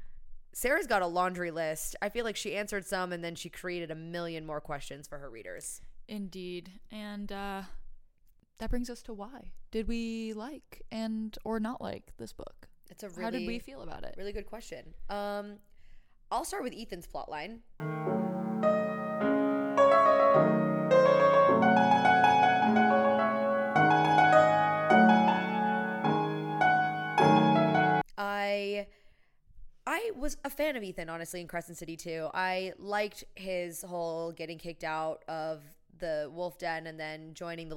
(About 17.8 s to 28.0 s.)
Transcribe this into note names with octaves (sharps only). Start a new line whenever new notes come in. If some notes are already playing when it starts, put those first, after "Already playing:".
Already playing: D#3 A3
A2 F#3 A3
D#5
C#3 G#3
C#5
E5
D#5
E5
D#3 F#3 A3 D#5
C5
C#5
C#5
C#5
C3 F#3 A3
F#5
G#5
G#5
F#5
G#5
F#5
A2 G#3 G#5
F#5
C#5
C#5
E5
D#3 G#3 F#5
G#5
G#5
F#5
D#5
A2 F#3 A3 F#5
G#5
A5
D#3 G#3 G#5
F#5
D#3 F#3 A3 G#5
G#5
E5
F#5